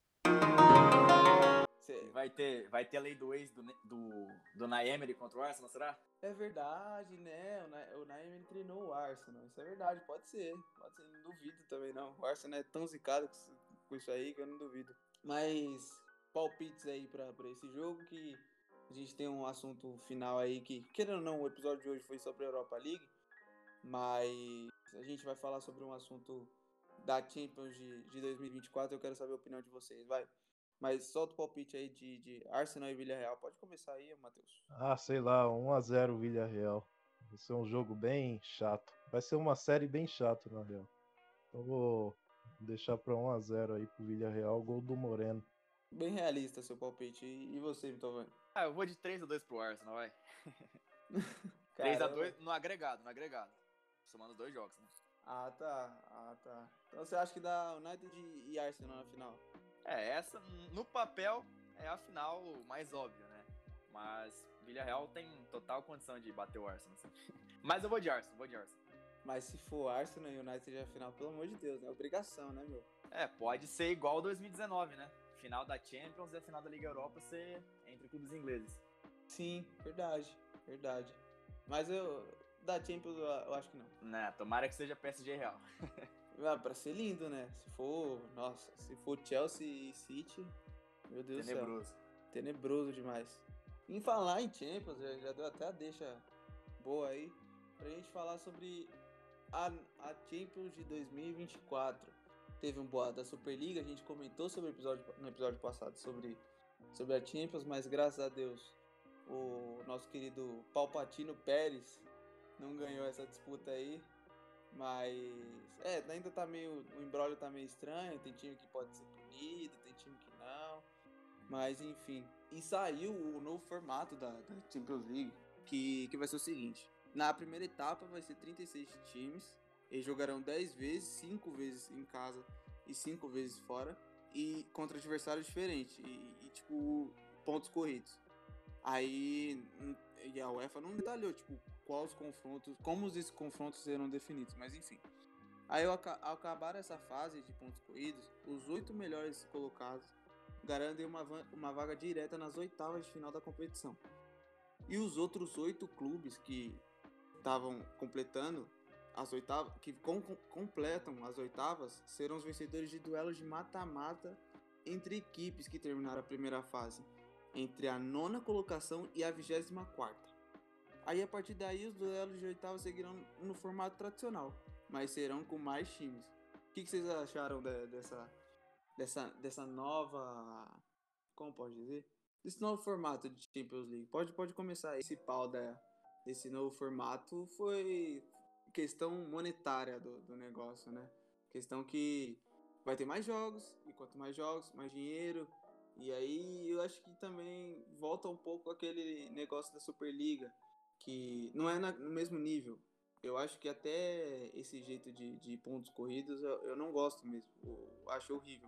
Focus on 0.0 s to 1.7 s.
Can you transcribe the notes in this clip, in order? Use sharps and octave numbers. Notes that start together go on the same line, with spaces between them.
D#3 F3
D#3 G#3
F3 D#4
C#3
D#3 G#3
C4
F4
F#3
C#4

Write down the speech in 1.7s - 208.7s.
Cê... Vai, ter, vai ter a lei do ex do, do, do Naemery contra o Arsenal, será? É verdade, né? O, Naemery treinou o Arsenal. Isso é verdade, pode ser. Pode ser, não duvido também, não. O Arsenal é tão zicado com isso aí que eu não duvido. Mas palpites aí pra, pra esse jogo que a gente tem um assunto final aí que, querendo ou não, o episódio de hoje foi sobre a Europa League, mas a gente vai falar sobre um assunto da Champions de, de 2024. Eu quero saber a opinião de vocês, vai. Mas solta o palpite aí de, de Arsenal e Villarreal. Pode começar aí, Matheus. Ah, sei lá, 1x0 Villarreal. Vai ser um jogo bem chato. Vai ser uma série bem chata, na real. Então vou deixar para 1x0 aí pro Villarreal, gol do Moreno. Bem realista seu palpite. E você, Vitor Ah, eu vou de 3x2 pro Arsenal, vai. 3x2 no agregado, no agregado. Somando os dois jogos, né? Ah, tá. Ah, tá. Então você acha que dá United e Arsenal na final? É, essa no papel é a final mais óbvia, né? Mas Villarreal tem total condição de bater o Arsenal. Assim. Mas eu vou de Arsenal, vou de Arsenal. Mas se for Arsenal e United a final, pelo amor de Deus, né? Obrigação, né, meu? É, pode ser igual 2019, né? Final da Champions e a final da Liga Europa ser entre clubes ingleses. Sim, verdade, verdade. Mas eu, da Champions eu acho que não. Né, tomara que seja PSG Real. Ah, pra ser lindo, né? Se for, nossa, se for Chelsea e City, meu Deus Tenebroso. do céu. Tenebroso demais. Em falar em Champions, já, deu até a deixa boa aí, pra gente falar sobre a, a Champions de 2024. Teve um boato da Superliga, a gente comentou sobre o episódio, no episódio passado sobre, sobre a Champions, mas graças a Deus o nosso querido Palpatino Pérez não ganhou essa disputa aí. Mas é, ainda tá meio. O embrólio tá meio estranho. Tem time que pode ser punido, tem time que não. Mas enfim. E saiu o novo formato da, da Champions League, que, que vai ser o seguinte: na primeira etapa vai ser 36 times. Eles jogarão 10 vezes, 5 vezes em casa e 5 vezes fora. E contra adversários diferentes. E, e tipo, pontos corridos. Aí e a UEFA não detalhou, tipo, quais os confrontos, como esses confrontos serão definidos, mas enfim. Aí, ao acabar essa fase de pontos corridos, os oito melhores colocados garantem uma, uma vaga direta nas oitavas de final da competição. E os outros oito clubes que estavam completando as oitavas, que com, completam as oitavas, serão os vencedores de duelos de mata-mata entre equipes que terminaram a primeira fase, entre a nona colocação e a vigésima quarta. Aí a partir daí os duelos de oitava seguirão no formato tradicional, mas serão com mais times. O que, que vocês acharam de, dessa, dessa, dessa nova. Como pode dizer? Desse novo formato de Champions League? Pode, pode começar. Esse pau da, desse novo formato foi questão monetária do, do negócio, né? Questão que vai ter mais jogos, e quanto mais jogos, mais dinheiro. E aí eu acho que também volta um pouco aquele negócio da Superliga, que não é na, no mesmo nível. Eu acho que até esse jeito de, de pontos corridos eu, eu, não gosto mesmo. Eu acho horrível.